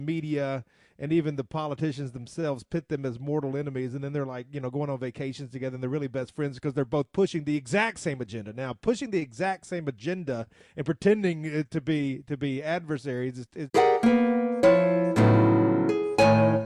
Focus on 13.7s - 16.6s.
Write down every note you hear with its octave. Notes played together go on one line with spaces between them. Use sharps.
G4 G#4 A#4 D5 E5 F#5
A#3 B3
F3 E4 C#5
A2 C#3 F3 F#3 B3 D#4
G#4
A2 D#3 D#4 C#5 G#5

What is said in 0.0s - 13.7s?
media and even the politicians themselves pit them as mortal enemies, and then they're like, you know, going on vacations together, and they're really best friends because they're both pushing the exact same agenda. Now, pushing the exact same agenda and pretending to be to be adversaries is, is